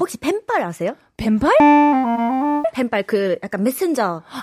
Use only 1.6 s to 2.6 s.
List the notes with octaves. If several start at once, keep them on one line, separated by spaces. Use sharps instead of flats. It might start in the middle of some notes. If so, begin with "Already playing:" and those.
Already playing: D4
C4
A#3
A#3
C4
D4